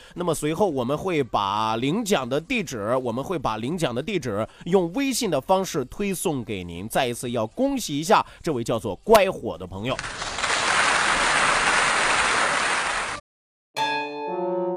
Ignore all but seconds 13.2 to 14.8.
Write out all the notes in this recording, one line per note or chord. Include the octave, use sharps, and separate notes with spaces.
D3 G#5 A5
F3 F#3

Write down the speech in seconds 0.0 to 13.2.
那么随后我们会把领奖的地址，我们会把领奖的地址用微信的方式推送给您。再一次要恭喜一下这位叫做乖火的朋友。